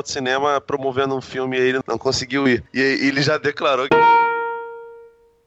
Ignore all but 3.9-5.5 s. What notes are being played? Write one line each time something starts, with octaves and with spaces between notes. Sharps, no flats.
A#4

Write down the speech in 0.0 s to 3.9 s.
de cinema promovendo um filme e ele não conseguiu ir. E, e, ele já declarou